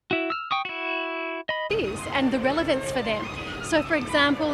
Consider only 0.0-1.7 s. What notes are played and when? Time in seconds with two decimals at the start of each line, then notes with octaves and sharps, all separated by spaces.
0.11 E4 F#4
0.30 E6 F6
0.51 G5 C#6 D#6
0.65 E4 F#4
1.49 D#5 B5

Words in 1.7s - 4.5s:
is and the relevance for them. So, for example,